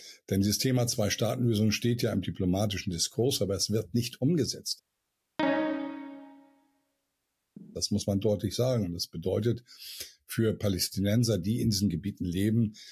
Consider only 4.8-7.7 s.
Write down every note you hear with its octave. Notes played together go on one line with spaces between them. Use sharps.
C#4 D#4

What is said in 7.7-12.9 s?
Das muss man deutlich sagen. Und das bedeutet für Palästinenser, die in diesen Gebieten leben,